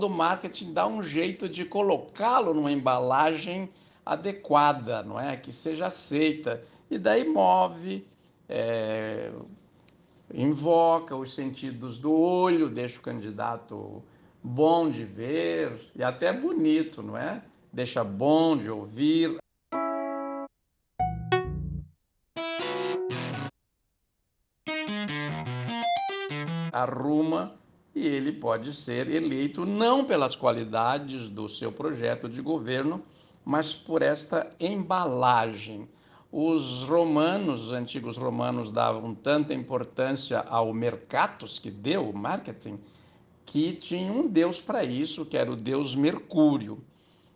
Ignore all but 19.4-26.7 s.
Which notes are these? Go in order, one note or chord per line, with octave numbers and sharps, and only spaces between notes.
C#4 E4
C2 A#2 E3 F#5
B2 F#4
B1 F2 D3 F3
E4
F#3 F4 F#4 B4 F5
B2 E3 D#5
A2 C#3 F#5
D#4
G#3
D3
D#2
B2
A#3
F5
G5
G4
D3
E3